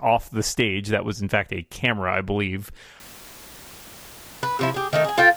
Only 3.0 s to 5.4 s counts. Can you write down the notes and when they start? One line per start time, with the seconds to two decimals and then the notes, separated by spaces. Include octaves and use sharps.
4.43 B4
4.59 C3 F3 E4
4.74 G4 G#4
4.93 D#3 A3 D#4
5.04 G#4 G#5
5.18 F4 A4 F5 G5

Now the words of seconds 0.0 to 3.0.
off the stage, that was in fact a camera, I believe.